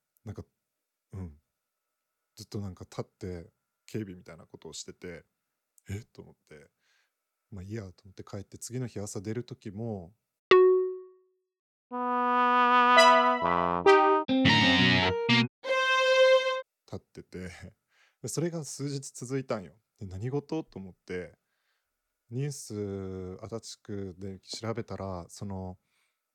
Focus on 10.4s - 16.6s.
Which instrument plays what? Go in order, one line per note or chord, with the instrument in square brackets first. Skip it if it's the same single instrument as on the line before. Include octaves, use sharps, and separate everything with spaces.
[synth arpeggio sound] F#4
[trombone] B3
[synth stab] E5 B5
[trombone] F2
[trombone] D#4 [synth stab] G4
[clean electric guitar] C4
[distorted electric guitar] F#2 A#5 [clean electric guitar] A2 D3 D#3
[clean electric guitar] C4
B2
A4 A#4
[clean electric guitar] B2 [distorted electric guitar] A#3
[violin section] C5